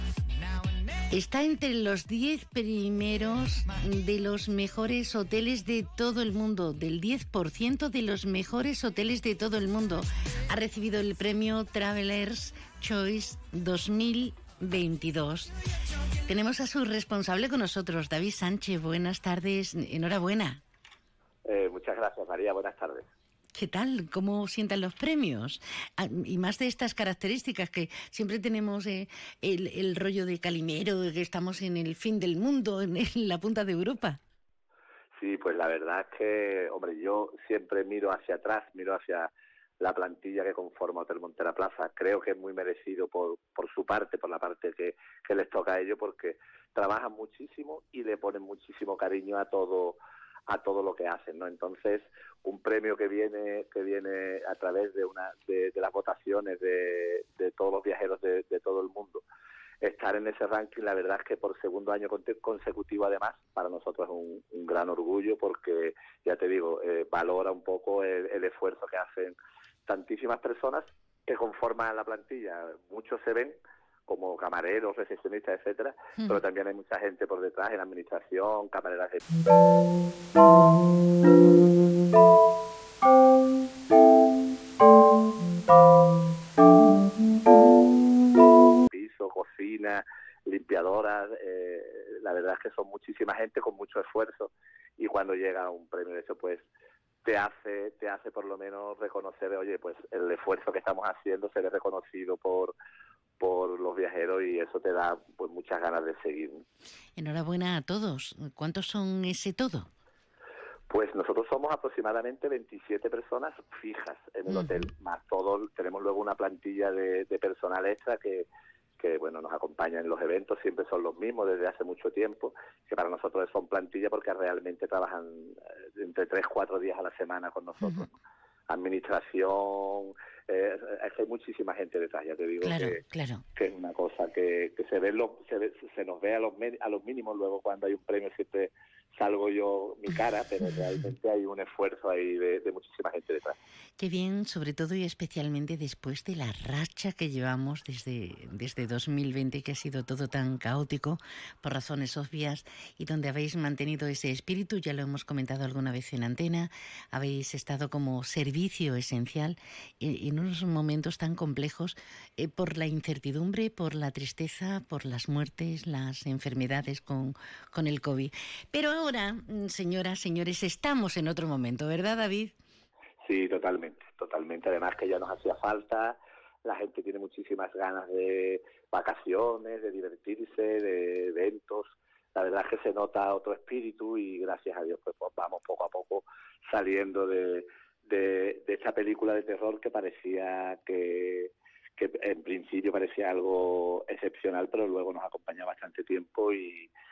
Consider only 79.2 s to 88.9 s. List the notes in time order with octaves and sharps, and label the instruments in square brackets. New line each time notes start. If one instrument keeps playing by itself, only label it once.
[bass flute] E3
[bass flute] F3 [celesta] B4 D5 A5
[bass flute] G3 [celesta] E4 B4 E5 A5 C6
[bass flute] F3
E3
F3
[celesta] D4 F4 B4
A4 E5 B5
[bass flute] C4 [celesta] C5 G5 D6
[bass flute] C4 [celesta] E4 A4 E5 G5
[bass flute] A3 [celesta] A4 D5 G5 C6
[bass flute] A3
F3
[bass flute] E3 [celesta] C5 F5 B5 D6
[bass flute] F3 [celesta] D4 A4 E5 G5 D6
[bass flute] A3
G3
A3
[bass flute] B3 [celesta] F4 A4 D5 F5 A5
[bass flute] A3
B3
[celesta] F4 A4 E5 B5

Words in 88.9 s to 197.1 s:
piso, cocina, limpiadoras, eh, la verdad es que son muchísima gente con mucho esfuerzo y cuando llega un premio de hecho pues te hace te hace por lo menos reconocer oye pues el esfuerzo que estamos haciendo será reconocido por por los viajeros y eso te da pues muchas ganas de seguir. Enhorabuena a todos. ¿Cuántos son ese todo? Pues nosotros somos aproximadamente 27 personas fijas en el hotel, más todo, tenemos luego una plantilla de, personal extra que, que bueno nos acompaña en los eventos, siempre son los mismos desde hace mucho tiempo, que para nosotros son plantilla porque realmente trabajan eh, entre 3, 4 días a la semana con nosotros. Administración, eh, es que hay muchísima gente detrás, ya te digo que, que, es una cosa que, que se ve, lo, se, se nos ve a los, a los mínimos luego cuando hay un premio siempre salgo yo mi cara, pero realmente hay un esfuerzo ahí de, muchísima gente detrás. Qué bien, sobre todo y especialmente después de la racha que llevamos desde, desde 2020, que ha sido todo tan caótico por razones obvias y donde habéis mantenido ese espíritu, ya lo hemos comentado alguna vez en antena, habéis estado como servicio esencial en, unos momentos tan complejos eh, por la incertidumbre, por la tristeza, por las muertes, las enfermedades con, con el COVID. Pero ahora, mm, señoras, señores, estamos en otro momento, ¿verdad, David? Sí, totalmente, totalmente. Además que ya nos hacía falta, la gente tiene muchísimas ganas de vacaciones, de divertirse, de eventos. La verdad es que se nota otro espíritu y gracias a Dios pues, pues vamos poco a poco saliendo de, de, esta película de terror que parecía que, que en principio parecía algo excepcional, pero luego nos acompaña bastante tiempo y,